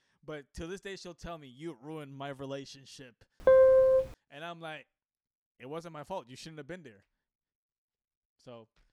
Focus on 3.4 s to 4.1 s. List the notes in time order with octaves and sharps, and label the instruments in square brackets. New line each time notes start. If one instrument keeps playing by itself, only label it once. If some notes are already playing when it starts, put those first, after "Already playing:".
[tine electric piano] C5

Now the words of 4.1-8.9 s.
and I'm like, it wasn't my fault. You shouldn't have been there. So,